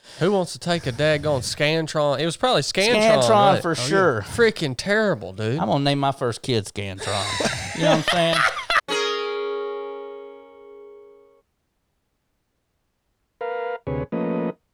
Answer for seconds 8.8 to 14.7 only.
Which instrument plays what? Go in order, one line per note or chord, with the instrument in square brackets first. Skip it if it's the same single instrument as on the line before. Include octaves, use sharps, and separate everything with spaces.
[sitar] C#4 G#4 A#4
[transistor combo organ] A#4 B4 F5
D2 C3 G#4 B4 C#5
F3 A3 A#3 C#4 B4 D#5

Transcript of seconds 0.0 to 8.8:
Who wants to take a daggone Scantron? It was probably Scantron. Scantron right? for oh, sure. Freaking terrible, dude. I'm going to name my first kid Scantron. you know what I'm